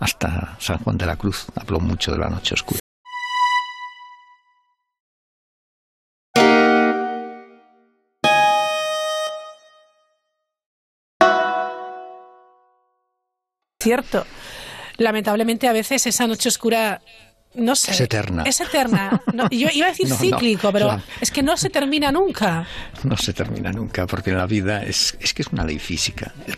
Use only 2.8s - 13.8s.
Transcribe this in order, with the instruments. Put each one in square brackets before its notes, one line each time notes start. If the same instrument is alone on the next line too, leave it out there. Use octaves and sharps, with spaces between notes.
[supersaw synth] B5
[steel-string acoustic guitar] A#3 D#4 G4 [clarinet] F#5
[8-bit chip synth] D#5 [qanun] G#5
[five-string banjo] F#4 B4 E5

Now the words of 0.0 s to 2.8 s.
Hasta San Juan de la Cruz habló mucho de la noche oscura.